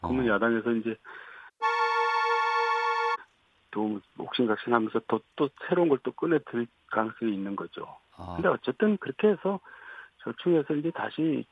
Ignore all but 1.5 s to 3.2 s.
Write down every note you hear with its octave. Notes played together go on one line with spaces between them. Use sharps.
A#4 A5 C#6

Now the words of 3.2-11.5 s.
또 옥신각신하면서 또, 또 새로운 걸또 꺼내 들 가능성이 있는 거죠. 아. 근데 어쨌든 그렇게 해서 절충해서 이제 다시